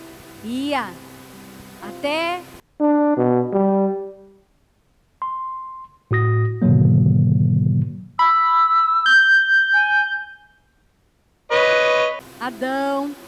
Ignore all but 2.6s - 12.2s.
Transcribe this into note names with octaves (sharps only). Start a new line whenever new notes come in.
D4
B2
G3
C6
A2 F#4 D#6 A#6
G#2 B2 D3 D#3 F#3 A#3
B5 E6
G6
G#5
B4 C#5 D#5